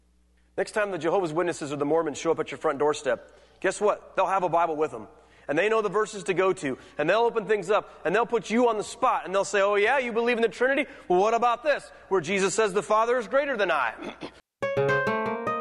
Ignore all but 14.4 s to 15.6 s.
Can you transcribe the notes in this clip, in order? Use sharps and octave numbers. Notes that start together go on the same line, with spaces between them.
C#5
C#3
C5
A3
A#3
D#5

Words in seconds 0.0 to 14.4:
Next time the Jehovah's Witnesses or the Mormons show up at your front doorstep, guess what? They'll have a Bible with them. And they know the verses to go to. And they'll open things up. And they'll put you on the spot. And they'll say, Oh, yeah, you believe in the Trinity? Well, what about this? Where Jesus says the Father is greater than I.